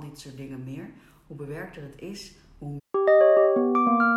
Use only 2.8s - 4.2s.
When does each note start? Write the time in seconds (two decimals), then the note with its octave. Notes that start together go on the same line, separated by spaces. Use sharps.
2.94 G4
3.07 D#5
3.21 C#5
3.37 G4
3.56 B3
3.75 D6
3.87 A#3
4.00 F6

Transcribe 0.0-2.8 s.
dit soort dingen meer. Hoe bewerkter het is, hoe